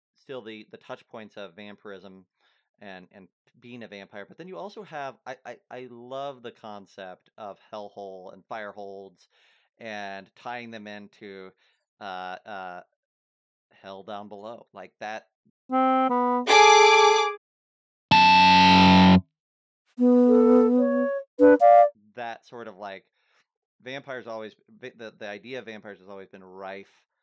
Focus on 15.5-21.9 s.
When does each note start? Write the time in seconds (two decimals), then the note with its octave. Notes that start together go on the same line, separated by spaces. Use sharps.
15.71 C4
16.09 B3
16.49 G#4 A4 D6
18.12 F#2 A5
19.99 B3
20.28 A4
20.79 C#5
21.40 D4 B4
21.61 D5 F5